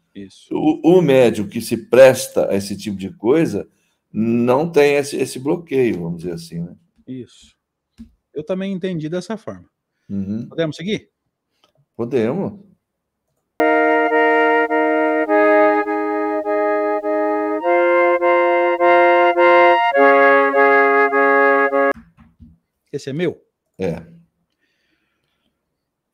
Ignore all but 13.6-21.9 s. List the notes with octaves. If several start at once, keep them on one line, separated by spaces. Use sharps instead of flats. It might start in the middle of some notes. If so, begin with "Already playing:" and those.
Already playing: D#4 A#4 F5
D#4 A#4 F5
D#4 A#4 F5
D#4 G#4 D#5 G#5
D#4 G#4 D#5 G#5
D#4 G#4 D#5 G#5
D#4 G#4 D#5 G#5
F4 C5 F5 A#5
F4 C5 F5 A#5
F4 C5 F5 A#5
F4 C5 F5 A#5
C#4 G#4 C#5 F5
C#4 G#4 C#5 F5
C#4 G#4 C#5 F5
C#4 G#4 C#5 F5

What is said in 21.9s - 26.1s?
Esse é meu? É.